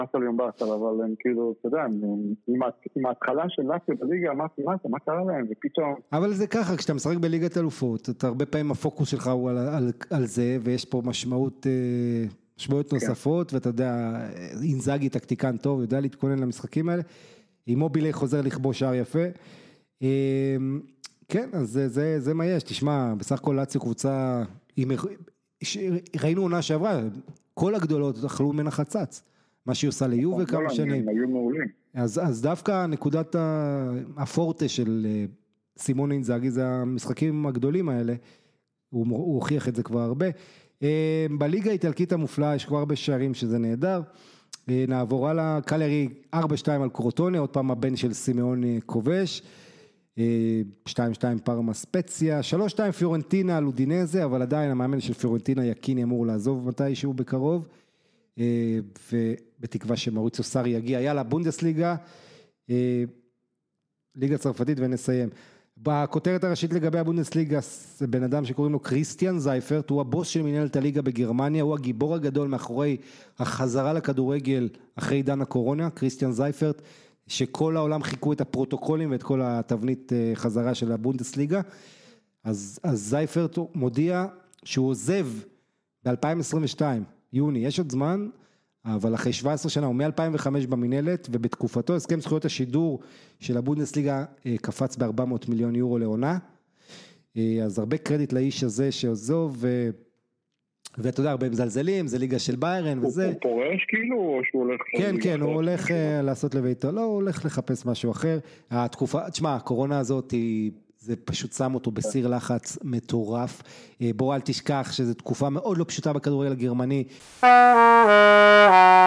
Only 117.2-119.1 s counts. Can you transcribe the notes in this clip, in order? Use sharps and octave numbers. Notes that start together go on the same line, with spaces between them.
B3
A#3
G#3
F#3